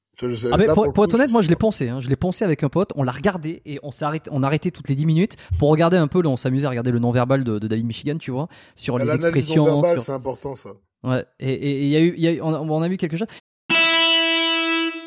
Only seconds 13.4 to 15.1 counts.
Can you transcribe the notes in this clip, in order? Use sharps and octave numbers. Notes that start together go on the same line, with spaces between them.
E4 E5